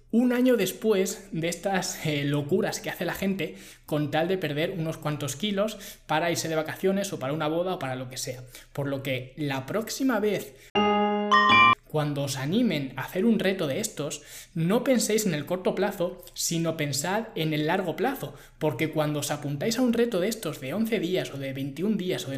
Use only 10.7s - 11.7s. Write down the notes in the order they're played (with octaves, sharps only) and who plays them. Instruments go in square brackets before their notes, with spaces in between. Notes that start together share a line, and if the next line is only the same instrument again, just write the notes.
[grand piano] G#3 G#4 F7
[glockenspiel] C6 D6 A#6
[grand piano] A#2 D7 [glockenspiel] D6 F#7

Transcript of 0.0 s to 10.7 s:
un año después de estas eh, locuras que hace la gente con tal de perder unos cuantos kilos para irse de vacaciones o para una boda o para lo que sea. Por lo que la próxima vez